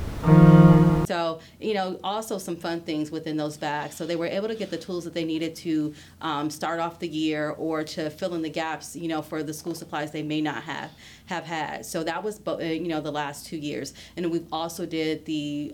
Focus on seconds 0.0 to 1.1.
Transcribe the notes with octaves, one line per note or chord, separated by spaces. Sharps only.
D#3 F3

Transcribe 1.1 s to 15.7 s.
So you know also some fun things within those bags. So they were able to get the tools that they needed to um, start off the year or to fill in the gaps, you know, for the school supplies they may not have have had. So that was, uh, you know, the last two years, and we've also did the.